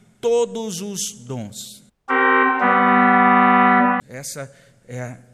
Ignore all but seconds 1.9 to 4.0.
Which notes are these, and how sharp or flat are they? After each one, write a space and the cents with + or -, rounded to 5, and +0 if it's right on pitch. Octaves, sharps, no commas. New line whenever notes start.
C4 +10 G4 -40 A#4 +0
G3 -20 B3 +0